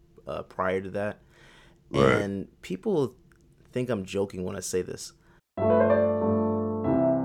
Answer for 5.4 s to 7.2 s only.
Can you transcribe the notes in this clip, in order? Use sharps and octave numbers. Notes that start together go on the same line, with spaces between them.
G2 F3 A3 E5
B4
C5
D5
G2 F3 A3
C2 C3 E3 E5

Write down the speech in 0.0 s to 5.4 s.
uh, prior to that. Right. And people think I'm joking when I say this.